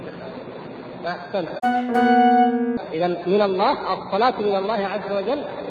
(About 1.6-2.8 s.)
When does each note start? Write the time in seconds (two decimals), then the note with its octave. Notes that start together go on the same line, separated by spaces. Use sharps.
1.63 B3 F#5
1.89 A#3
1.94 B3 F#5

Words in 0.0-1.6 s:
أحسن.